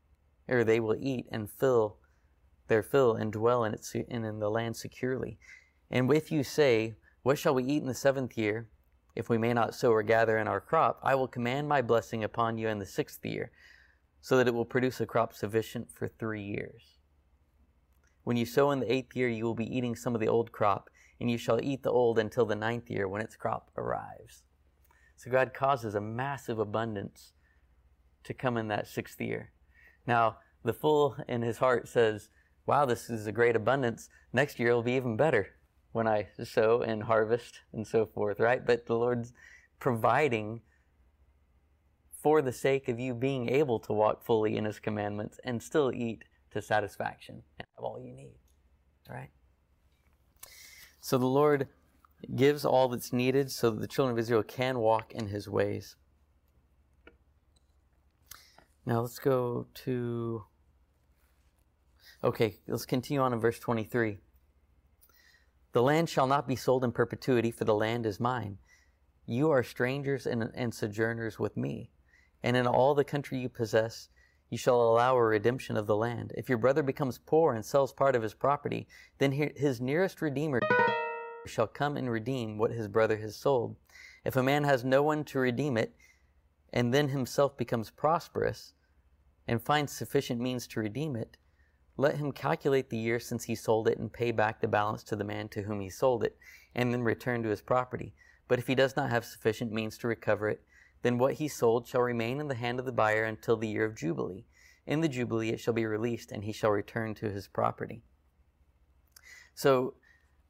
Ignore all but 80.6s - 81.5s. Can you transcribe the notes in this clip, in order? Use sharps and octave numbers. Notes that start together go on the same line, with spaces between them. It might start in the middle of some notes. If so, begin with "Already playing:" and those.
D#5
B4
A#4
E5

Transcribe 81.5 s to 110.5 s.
shall come and redeem what his brother has sold. If a man has no one to redeem it, and then himself becomes prosperous, and finds sufficient means to redeem it, let him calculate the year since he sold it and pay back the balance to the man to whom he sold it, and then return to his property. But if he does not have sufficient means to recover it, then what he sold shall remain in the hand of the buyer until the year of Jubilee. In the Jubilee it shall be released, and he shall return to his property. So,